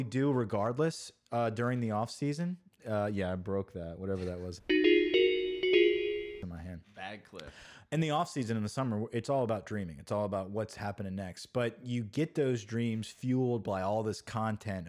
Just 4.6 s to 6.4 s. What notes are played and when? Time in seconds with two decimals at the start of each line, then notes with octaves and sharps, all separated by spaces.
4.69 D#4 F#4
4.84 F4 G#4
5.14 F#4 A#4
5.63 F#4
5.73 F4 G#4